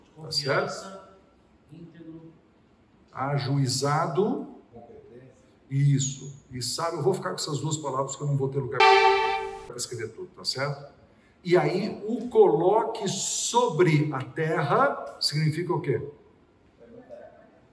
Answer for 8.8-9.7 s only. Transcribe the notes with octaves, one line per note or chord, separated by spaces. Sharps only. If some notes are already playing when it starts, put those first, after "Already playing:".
Already playing: G4 A4